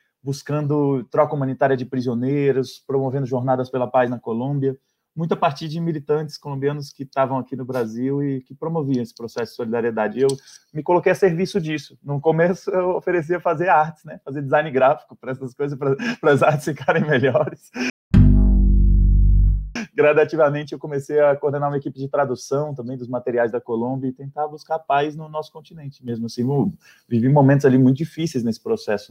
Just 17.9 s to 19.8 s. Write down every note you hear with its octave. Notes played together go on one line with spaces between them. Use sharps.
G1 D#2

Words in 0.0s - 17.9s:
buscando troca humanitária de prisioneiros, promovendo jornadas pela paz na Colômbia, muito a partir de militantes colombianos que estavam aqui no Brasil e que promoviam esse processo de solidariedade. Eu me coloquei a serviço disso. No começo, eu oferecia fazer artes, né? fazer design gráfico para essas coisas, para as artes ficarem melhores.